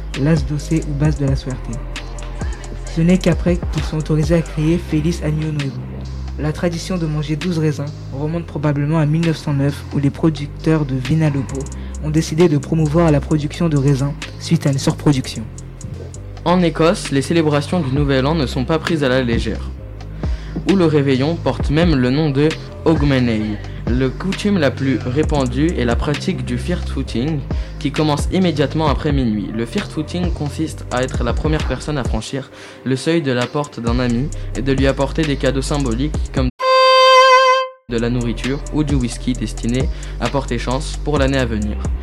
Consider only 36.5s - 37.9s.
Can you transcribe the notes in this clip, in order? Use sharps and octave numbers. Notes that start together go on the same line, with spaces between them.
C5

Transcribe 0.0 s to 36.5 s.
l'as doce ou base de la suerte. Ce n'est qu'après qu'ils sont autorisés à crier Feliz Año Nuevo. La tradition de manger 12 raisins remonte probablement à 1909 où les producteurs de Vinalopó ont décidé de promouvoir la production de raisins suite à une surproduction. En Écosse, les célébrations du Nouvel An ne sont pas prises à la légère. Où le réveillon porte même le nom de Ogmenei. Le coutume la plus répandue est la pratique du first footing, qui commence immédiatement après minuit. Le first footing consiste à être la première personne à franchir le seuil de la porte d'un ami et de lui apporter des cadeaux symboliques comme